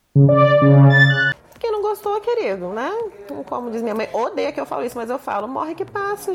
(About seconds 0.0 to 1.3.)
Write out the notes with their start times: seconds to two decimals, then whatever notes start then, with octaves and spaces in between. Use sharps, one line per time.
0.15 C#3
0.29 D5
0.62 C#3
0.90 A6
1.10 F#6